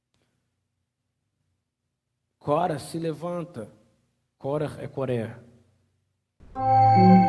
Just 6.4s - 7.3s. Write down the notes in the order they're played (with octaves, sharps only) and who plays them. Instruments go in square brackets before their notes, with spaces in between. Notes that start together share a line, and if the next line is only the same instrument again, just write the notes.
[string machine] A2 C5 C#7 [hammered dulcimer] C4
[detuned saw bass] F#3